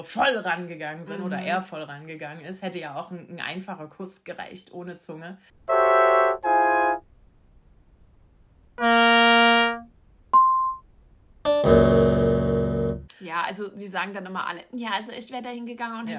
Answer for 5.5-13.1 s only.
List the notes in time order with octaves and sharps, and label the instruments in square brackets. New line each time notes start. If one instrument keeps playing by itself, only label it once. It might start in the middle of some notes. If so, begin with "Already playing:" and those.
[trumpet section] F#4 G4 A4 C5 C#5 E5
E4 F4 G#4 C5 G#5
[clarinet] A#3 [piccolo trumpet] A#4
[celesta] C6
[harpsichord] D4
C#2 F#2 A#2